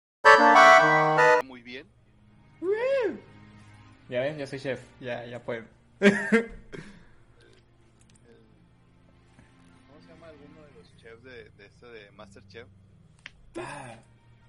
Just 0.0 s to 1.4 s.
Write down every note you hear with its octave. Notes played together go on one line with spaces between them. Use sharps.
A4 C#5 D5 A5 B5 G6
A#3 D4
E5 F#5 G5 B5 C#6 D6
D#3
B4 D#5 A5 F6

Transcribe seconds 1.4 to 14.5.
muy bien. Ya ven, ya soy chef. Ya, ya puedo. ¿Cómo se llama alguno de los chefs de, de este de Masterchef? Ah,